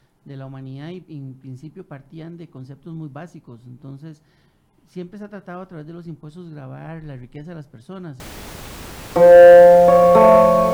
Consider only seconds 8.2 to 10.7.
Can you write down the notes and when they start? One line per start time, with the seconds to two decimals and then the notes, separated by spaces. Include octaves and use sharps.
9.16 F3
9.88 C#5
10.15 A3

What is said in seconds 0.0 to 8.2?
de la humanidad y en principio partían de conceptos muy básicos. Entonces, siempre se ha tratado a través de los impuestos grabar la riqueza de las personas.